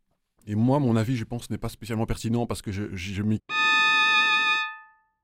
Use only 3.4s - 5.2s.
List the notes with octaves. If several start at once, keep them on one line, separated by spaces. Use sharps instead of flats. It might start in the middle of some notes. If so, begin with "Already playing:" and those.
A5 D#6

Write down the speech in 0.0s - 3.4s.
Et moi, mon avis, je pense, n'est pas spécialement pertinent parce que je, je m'y